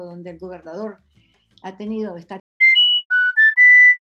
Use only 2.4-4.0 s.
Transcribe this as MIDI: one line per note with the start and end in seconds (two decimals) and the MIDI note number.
2.60 2.72 96
2.75 2.97 102
3.11 3.30 90
3.37 3.49 93
3.57 3.91 95